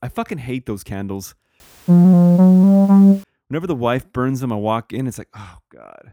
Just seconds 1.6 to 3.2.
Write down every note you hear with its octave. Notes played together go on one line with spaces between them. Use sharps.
F3
F#3
F3
F#3
G3
G3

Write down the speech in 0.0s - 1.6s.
I fucking hate those candles.